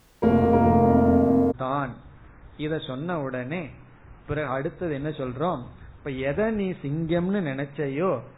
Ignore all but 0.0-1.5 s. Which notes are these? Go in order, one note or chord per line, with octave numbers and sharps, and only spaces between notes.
F1 A#3 A#4
F1
A#3 A#4
F1
F2
F2
F2